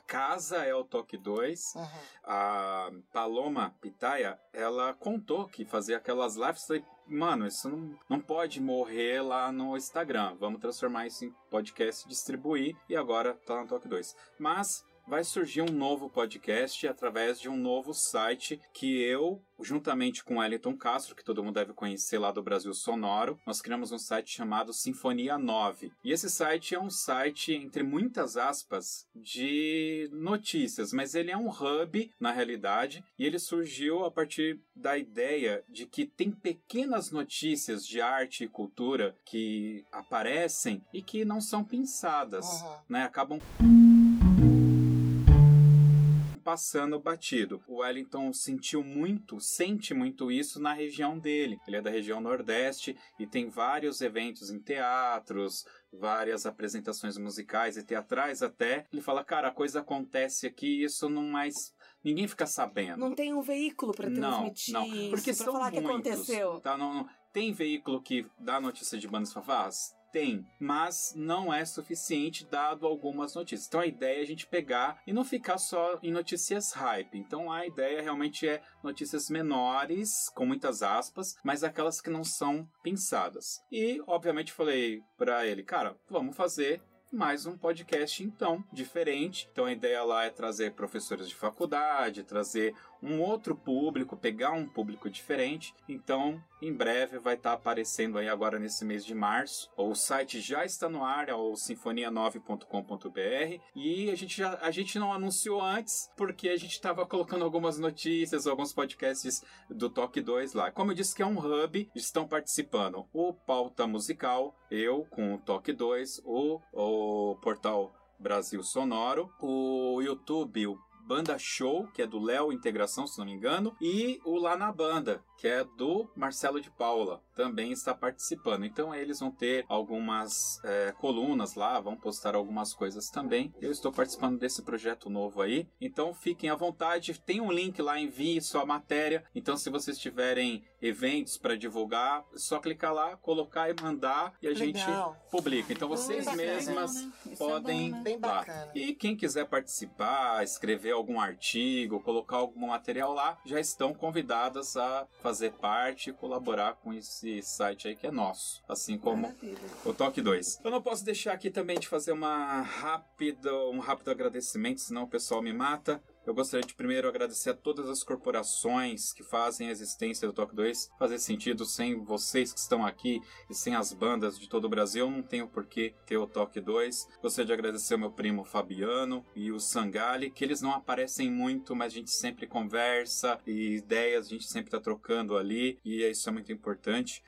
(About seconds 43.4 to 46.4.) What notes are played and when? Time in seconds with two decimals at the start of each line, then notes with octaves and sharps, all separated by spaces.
43.60 A#3
44.21 F#3
44.38 B1
45.27 D3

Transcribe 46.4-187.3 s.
passando batido. O Wellington sentiu muito, sente muito isso na região dele. Ele é da região nordeste Nordeste e tem vários eventos em teatros, várias apresentações musicais e teatrais até. Ele fala, cara, a coisa acontece aqui, isso não mais ninguém fica sabendo. Não tem um veículo para transmitir não, não. Porque isso, são falar muitos, que aconteceu. Tá, não, não. Tem veículo que dá notícia de bandas fanfarras? Tem, mas não é suficiente dado algumas notícias. Então a ideia é a gente pegar e não ficar só em notícias hype. Então a ideia realmente é notícias menores, com muitas aspas, mas aquelas que não são pensadas. E obviamente falei para ele, cara, vamos fazer mais um podcast então diferente. Então a ideia lá é trazer professores de faculdade, trazer um outro público, pegar um público diferente. Então, em breve vai estar tá aparecendo aí agora nesse mês de março. O site já está no ar, é o sinfonia9.com.br e a gente já a gente não anunciou antes porque a gente estava colocando algumas notícias, alguns podcasts do Toque 2 lá. Como eu disse que é um hub, estão participando o Pauta Musical, eu com o Toque 2, o, o portal Brasil Sonoro, o YouTube, o Banda Show, que é do Léo Integração, se não me engano, e o Lá na Banda, que é do Marcelo de Paula, também está participando. Então eles vão ter algumas é, colunas lá, vão postar algumas coisas também. Eu estou participando desse projeto novo aí, então fiquem à vontade. Tem um link lá, envie sua matéria. Então se vocês tiverem eventos para divulgar, é só clicar lá, colocar e mandar e a Legal. gente publica. Então vocês mesmas né? podem é bom, né? E quem quiser participar, escrever algum artigo, colocar algum material lá, já estão convidadas a fazer parte e colaborar com esse site aí que é nosso, assim como Maravilha. o Toque 2. Eu não posso deixar aqui também de fazer uma rápida, um rápido agradecimento, senão o pessoal me mata. Eu gostaria de primeiro agradecer a todas as corporações que fazem a existência do Toque 2 fazer sentido sem vocês que estão aqui e sem as bandas de todo o Brasil, não tenho por que ter o Toque 2. Gostaria de agradecer ao meu primo Fabiano e o Sangali, que eles não aparecem muito, mas a gente sempre conversa e ideias a gente sempre está trocando ali e isso é muito importante.